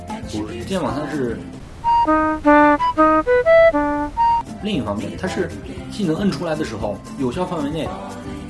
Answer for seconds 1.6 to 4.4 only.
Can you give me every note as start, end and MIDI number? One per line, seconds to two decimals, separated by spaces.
1.84 2.04 82
2.07 2.33 63
2.45 2.75 62
2.79 2.90 83
2.97 3.20 63
3.26 3.41 71
3.45 3.68 76
3.73 4.03 62
4.17 4.36 82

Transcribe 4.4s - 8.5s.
另一方面，它是技能摁出来的时候，有效范围内。